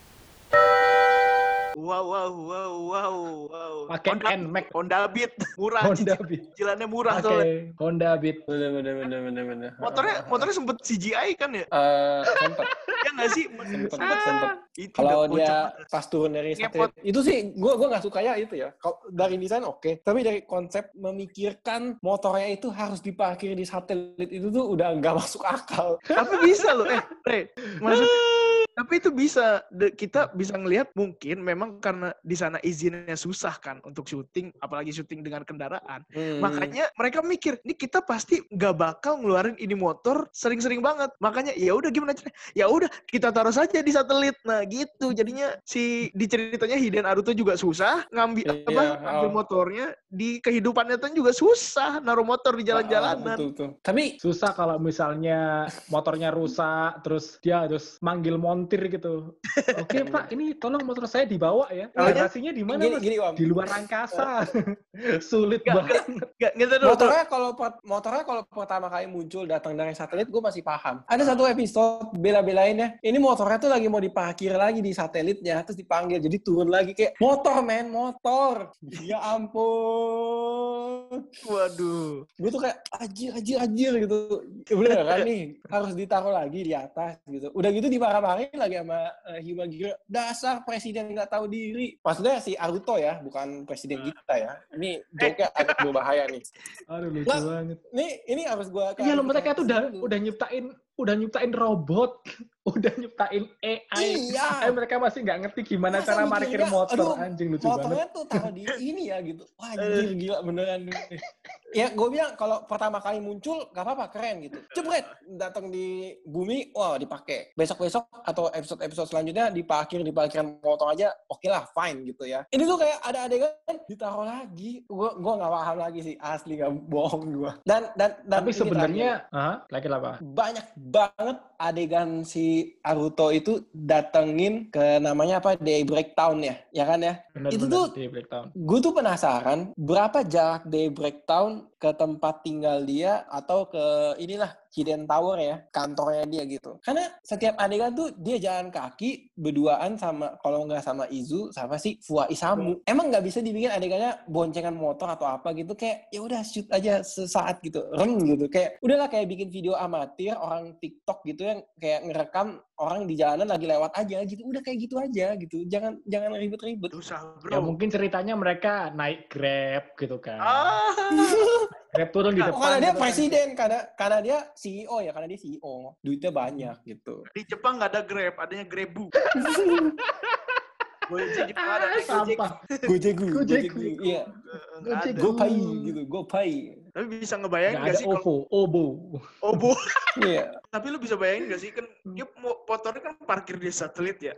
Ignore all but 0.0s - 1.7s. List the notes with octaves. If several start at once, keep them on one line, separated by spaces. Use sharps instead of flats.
B4 D5 G5 E6 A#6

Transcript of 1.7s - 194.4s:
Wow wow wow wow wow. Pakai Honda, NMAX. Honda Beat murah. Honda Beat. Cicilannya murah soalnya. Pakai Honda Beat. bener bener bener bener bener Motornya motornya sempet CGI kan ya? Eh, sempet Ya nggak sih? sempet sempet Itu Kalau udah dia kocak. pas turun dari satelit, itu sih gue gua nggak suka ya itu ya. Kalau dari desain oke, tapi dari konsep memikirkan motornya itu harus diparkir di satelit itu tuh udah nggak masuk akal. Tapi bisa loh, eh, Re, maksud, tapi itu bisa, De- kita bisa ngelihat mungkin memang karena di sana izinnya susah kan untuk syuting, apalagi syuting dengan kendaraan. Hmm. Makanya mereka mikir, ini kita pasti nggak bakal ngeluarin ini motor sering-sering banget. Makanya ya udah gimana caranya? Ya udah kita taruh saja di satelit. Nah gitu, jadinya si di ceritanya Hiden Aruto juga susah ngambil Iya, apa ngambil oh. motornya di kehidupan nyata juga susah naruh motor di Ah, jalan-jalanan. betul, betul. Tapi Susah kalau misalnya motornya rusak, terus dia harus manggil montir gitu. Oke pak, ini tolong motor saya dibawa ya. Oh, iya? Garasinya di mana gini, mas? gini. Di luar angkasa. Sulit Nggak, banget. Gak, gitu dulu. Motornya kalau motornya kalau pertama kali muncul datang dari satelit gue masih paham. Ada satu episode bela-belainnya. Ini motornya tuh lagi mau diparkir lagi di satelitnya terus dipanggil jadi turun lagi kayak motor men motor. Ya ampun. Waduh. Gue tuh kayak anjir anjir anjir gitu. Ya bener kan nih harus ditaruh lagi di atas gitu. Udah gitu dimarah-marahin lagi sama uh, Himagiri. Dasar presiden nggak tahu diri. Maksudnya si Aruto ya, bukan presiden kita ya. Ini joke agak berbahaya nih. Aduh lucu Nggak. banget. Ini ini harus gua Iya lo mereka tuh udah dulu. udah nyiptain udah nyiptain robot, udah nyiptain AI. Iya. Eh, mereka masih nggak ngerti gimana Masa cara parkir motor. aduh, Anjing lucu banget. Motornya tuh taruh di ini ya gitu. Wah, anjir gila beneran. ya gue bilang kalau pertama kali muncul gak apa-apa keren gitu. Jebret datang di bumi, wah dipakai. Besok-besok atau episode-episode selanjutnya diparkir di parkiran motor aja, oke lah fine gitu ya. Ini tuh kayak ada adegan ditaruh lagi. Gue gua nggak paham lagi sih asli nggak bohong gue. Dan dan dan Tapi sebenarnya, ah, lagi apa? banyak banget adegan si Aruto itu datengin ke namanya apa Daybreak Town ya, ya kan ya? Bener, itu bener, tuh gue tuh penasaran berapa jarak Daybreak Town ke tempat tinggal dia atau ke inilah Hidden Tower ya, kantornya dia gitu. Karena setiap adegan tuh dia jalan kaki berduaan sama kalau nggak sama Izu sama si Fua Isamu. Emang nggak bisa dibikin adegannya boncengan motor atau apa gitu kayak ya udah shoot aja sesaat gitu, rem gitu. Kayak udahlah kayak bikin video amatir orang TikTok gitu yang kayak ngerekam orang di jalanan lagi lewat aja gitu. Udah kayak gitu aja gitu. Jangan jangan ribet-ribet. Susah bro. Ya mungkin ceritanya mereka naik Grab gitu kan. Ah. Grab turun di Oh, depan. karena dia gitu kan. presiden, karena karena dia CEO ya, karena dia CEO, duitnya banyak gitu. Di Jepang nggak ada Grab, adanya Grebu. Gojek Gojek. Sampah. Gojegu, Gojegu. iya, Eh, nggak ada. Gojek. GoPay gitu, GoPay, Tapi bisa ngebayangin Nggak nggak ada sih kalau OVO, OBO. Obo? iya. Tapi lu bisa bayangin gak sih kan dia mo- motornya kan parkir di satelit ya.